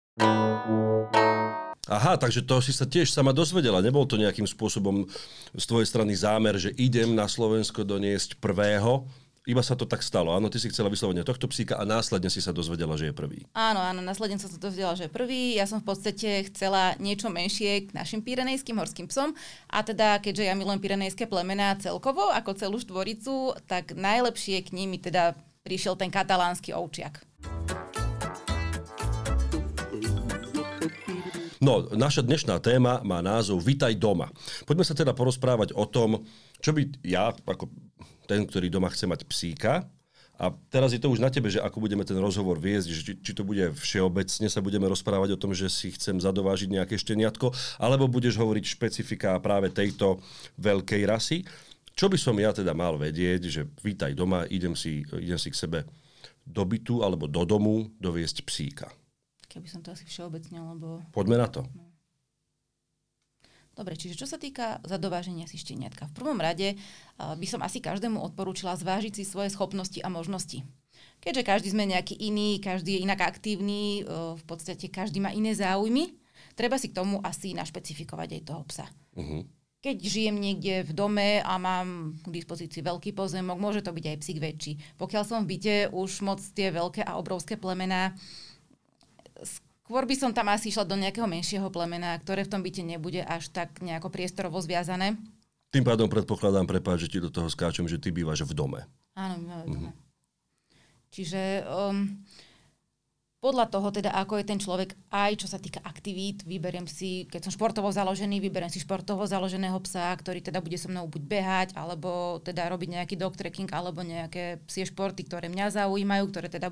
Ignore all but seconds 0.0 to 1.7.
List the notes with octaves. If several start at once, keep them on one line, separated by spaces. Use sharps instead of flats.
A2 D#3 G3 B3
A2
A2 F#3 A3 D#4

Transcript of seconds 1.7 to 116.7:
Aha, takže to si sa tiež sama dozvedela. Nebol to nejakým spôsobom z tvojej strany zámer, že idem na Slovensko doniesť prvého, iba sa to tak stalo. Áno, ty si chcela vyslovene tohto psíka a následne si sa dozvedela, že je prvý. Áno, áno, následne som sa dozvedela, že je prvý. Ja som v podstate chcela niečo menšie k našim pirenejským horským psom. A teda, keďže ja milujem pirenejské plemená celkovo, ako celú štvoricu, tak najlepšie k nimi teda prišiel ten katalánsky ovčiak. No, naša dnešná téma má názov Vitaj doma. Poďme sa teda porozprávať o tom, čo by ja, ako ten, ktorý doma chce mať psíka, a teraz je to už na tebe, že ako budeme ten rozhovor viesť, že či, či to bude všeobecne, sa budeme rozprávať o tom, že si chcem zadovážiť nejaké šteniatko, alebo budeš hovoriť špecifika práve tejto veľkej rasy. Čo by som ja teda mal vedieť, že vítaj doma, idem si, idem si k sebe do bytu alebo do domu doviesť psíka. Keby som to asi všeobecne, lebo... Poďme na to. Dobre, čiže čo sa týka zadováženia si šteniatka. V prvom rade uh, by som asi každému odporúčila zvážiť si svoje schopnosti a možnosti. Keďže každý sme nejaký iný, každý je inak aktívny, uh, v podstate každý má iné záujmy, treba si k tomu asi našpecifikovať aj toho psa. Uh-huh. Keď žijem niekde v dome a mám k dispozícii veľký pozemok, môže to byť aj psík väčší. Pokiaľ som v byte, už moc tie veľké a obrovské plemená Skôr by som tam asi išla do nejakého menšieho plemena, ktoré v tom byte nebude až tak nejako priestorovo zviazané. Tým pádom predpokladám, prepáč, že ti do toho skáčem, že ty bývaš v dome. Áno, máme v dome. Čiže um, podľa toho teda, ako je ten človek, aj čo sa týka aktivít, vyberiem si, keď som športovo založený, vyberiem si športovo založeného psa, ktorý teda bude so mnou buď behať, alebo teda robiť nejaký dog trekking, alebo nejaké psie športy, ktoré mňa zaujímajú, ktoré teda